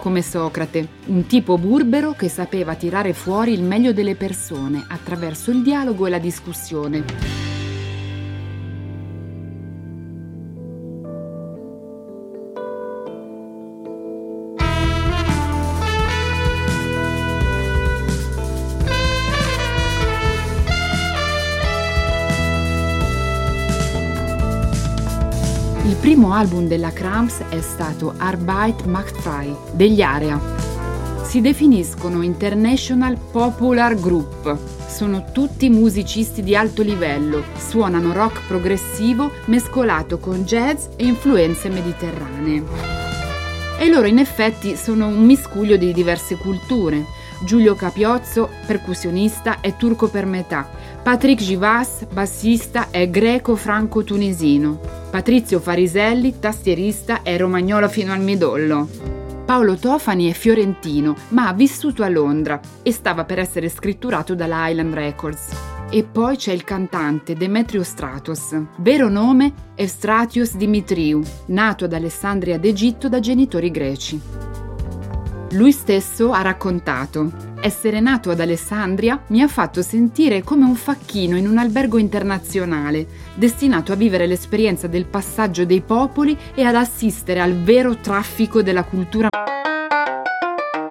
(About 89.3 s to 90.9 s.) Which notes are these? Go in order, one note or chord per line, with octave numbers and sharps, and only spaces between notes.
G#3
C#4
D#4
D4
C3
F#5
F4
D5
D#3